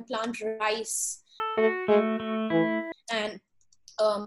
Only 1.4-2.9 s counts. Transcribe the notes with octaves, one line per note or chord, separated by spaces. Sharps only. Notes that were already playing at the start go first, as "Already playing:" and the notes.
Already playing: A4
A3 F#4
G#3 A3
A3
E3 E4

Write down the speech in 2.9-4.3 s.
and um,